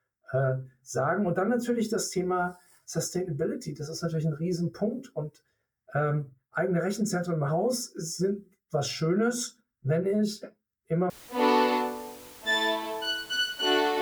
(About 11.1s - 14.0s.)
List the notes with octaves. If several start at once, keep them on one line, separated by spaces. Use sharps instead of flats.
B3 D4 F#4 A4
A3 E4 A4 A6
F#6
F#6
A3 D4 F#4 A4 F#6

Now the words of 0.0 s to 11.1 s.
äh, sagen? Und dann natürlich das Thema Sustainability. Das ist natürlich ein Riesenpunkt. Und ähm, eigene Rechenzentren im Haus sind was Schönes, wenn ich immer